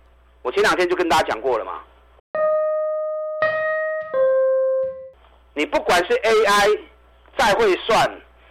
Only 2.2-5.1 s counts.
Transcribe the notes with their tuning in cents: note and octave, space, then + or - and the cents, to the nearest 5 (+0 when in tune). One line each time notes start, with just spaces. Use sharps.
D#5 -10
D#5 +10
C5 +10